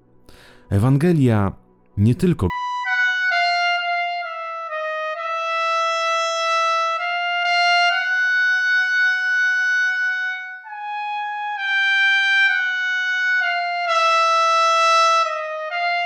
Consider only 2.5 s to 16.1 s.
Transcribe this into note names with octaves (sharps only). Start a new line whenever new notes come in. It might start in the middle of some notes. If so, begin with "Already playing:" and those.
Already playing: B5
F#5
F5
F5
E5
D#5
E5
F5
F5
F#5
G#5
G5
F#5
F5
E5
D#5
F5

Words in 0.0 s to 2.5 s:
Ewangelia nie tylko